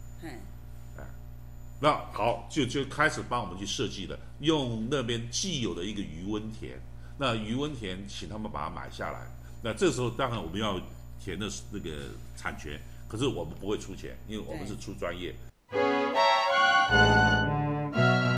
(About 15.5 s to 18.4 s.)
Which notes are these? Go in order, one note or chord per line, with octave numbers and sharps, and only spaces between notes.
B3 C#4 G#4 B4
C#5 E5 G5 A5 A#5
F5 G5 C#6 F#6
A1 D2 G#3 F#5 A5 F#6
D3
B2 F#3 E5 F6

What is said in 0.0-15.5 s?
嘿，那好，就就开始帮我们去设计了，用那边既有的一个余温田，那余温田请他们把它买下来。那这时候当然我们要填的那个产权，可是我们不会出钱，因为我们是出专业，